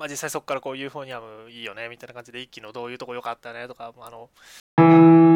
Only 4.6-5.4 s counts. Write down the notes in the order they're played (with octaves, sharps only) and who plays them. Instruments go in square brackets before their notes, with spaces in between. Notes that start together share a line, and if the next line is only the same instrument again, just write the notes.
[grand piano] E3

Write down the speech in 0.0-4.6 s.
まあ、実際そこからこうユーフォニアムいいよねみたいな感じで一気のどういうとこ良かったねとか、あの、